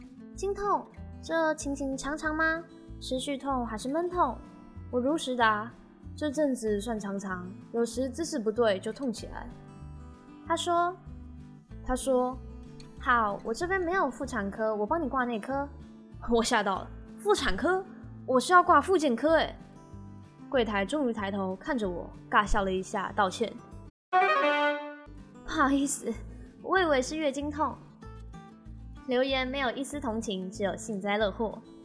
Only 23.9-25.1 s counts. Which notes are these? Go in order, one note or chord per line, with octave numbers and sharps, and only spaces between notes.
F#4
G4
D#5
C#5
D4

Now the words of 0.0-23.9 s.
经痛，这情形常常吗？持续痛还是闷痛？我如实答，这阵子算常常，有时姿势不对就痛起来。他说，他说，好，我这边没有妇产科，我帮你挂内科。我吓到了，妇产科，我是要挂妇健科，哎，柜台终于抬头看着我，尬笑了一下，道歉